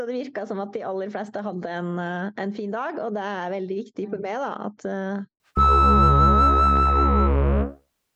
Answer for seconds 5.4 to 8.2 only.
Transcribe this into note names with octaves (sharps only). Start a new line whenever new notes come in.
C#2 E6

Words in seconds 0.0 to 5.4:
Og det virka som at de aller fleste hadde en, eh, en fin dag, og det er veldig viktig for meg da, at eh,